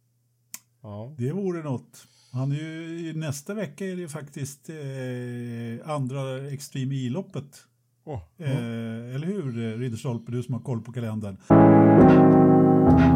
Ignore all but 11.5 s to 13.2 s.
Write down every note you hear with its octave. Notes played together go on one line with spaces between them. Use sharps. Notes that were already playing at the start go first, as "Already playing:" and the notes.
Already playing: A2 E3 G#3 C#4 E4
D#3 F#3 C4
E2 C3 E3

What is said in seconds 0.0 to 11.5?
Ja. Det vore något. Han är ju, nästa vecka är det faktiskt eh, andra Extreme E-loppet. Åh, Eh, eller hur, eh, Ridderstolpe, du som har koll på kalendern.